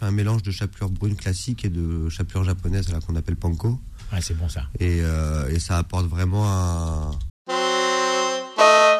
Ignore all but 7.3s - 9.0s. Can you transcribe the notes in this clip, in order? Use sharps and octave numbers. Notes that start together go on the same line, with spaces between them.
F#3 C4 C5
A3 D#5